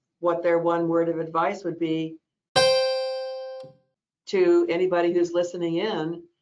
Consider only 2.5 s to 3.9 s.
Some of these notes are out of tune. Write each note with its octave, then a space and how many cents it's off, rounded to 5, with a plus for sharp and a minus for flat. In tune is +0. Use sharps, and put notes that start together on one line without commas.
C5 +0 G5 +0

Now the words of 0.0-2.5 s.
what their one word of advice would be